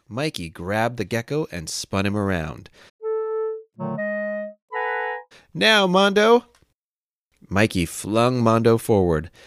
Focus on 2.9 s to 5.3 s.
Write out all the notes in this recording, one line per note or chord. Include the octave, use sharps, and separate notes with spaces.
A4
A#2 D3 D#3 F#3 A3
G#3 D#5
A4 B4 F#5 G#5 A#5 B5